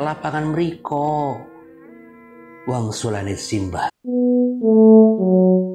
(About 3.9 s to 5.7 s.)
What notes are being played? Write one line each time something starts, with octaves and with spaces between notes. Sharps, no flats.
B3
A3
F#3